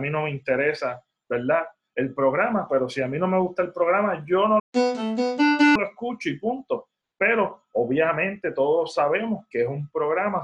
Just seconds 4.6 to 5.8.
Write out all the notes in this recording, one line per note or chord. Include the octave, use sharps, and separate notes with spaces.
B3
A3
B3
D4
D4